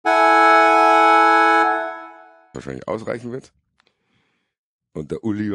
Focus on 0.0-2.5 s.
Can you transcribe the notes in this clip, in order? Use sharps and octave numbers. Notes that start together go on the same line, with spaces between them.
E4 A4 F#5 G#5